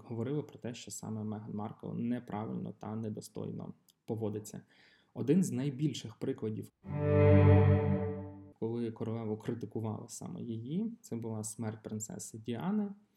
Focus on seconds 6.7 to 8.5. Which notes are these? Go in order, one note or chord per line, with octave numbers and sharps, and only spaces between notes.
G2 D3